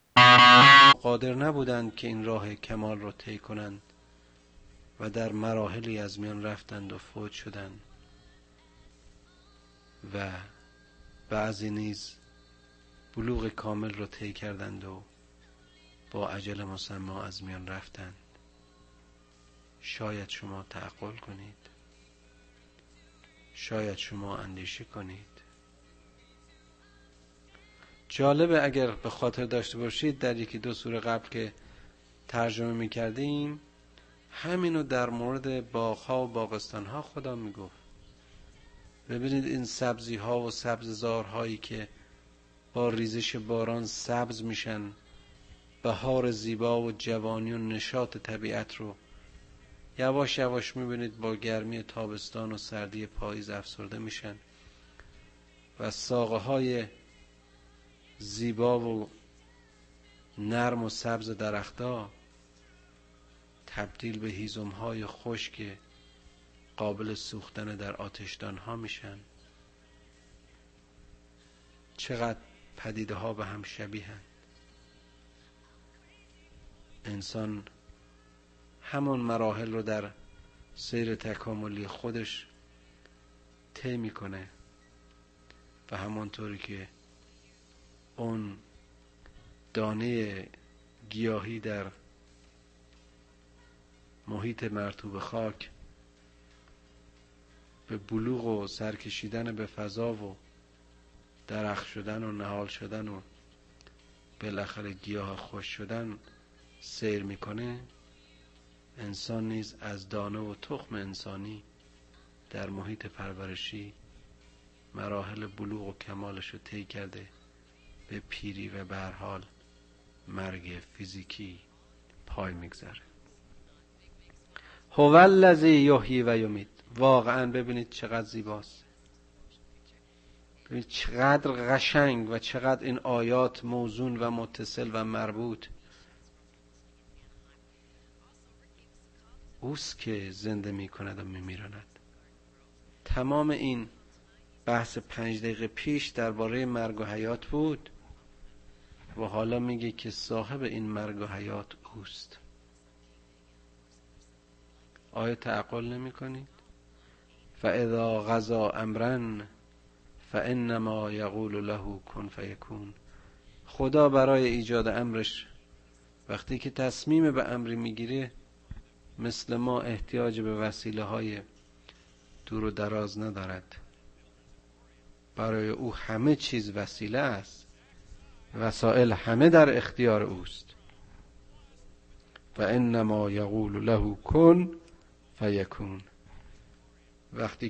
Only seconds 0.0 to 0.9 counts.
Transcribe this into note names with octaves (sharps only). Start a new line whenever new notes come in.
B2
B2
C#3